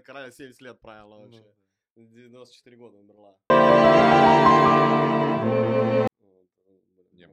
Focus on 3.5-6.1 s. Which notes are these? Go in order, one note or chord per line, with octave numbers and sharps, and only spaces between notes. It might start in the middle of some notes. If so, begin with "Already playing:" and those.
Already playing: D3 F3 A#3 E4 G4 C5 D5
D5
E5
F5
G5
A#5
C6
D6
A#2 A3 C4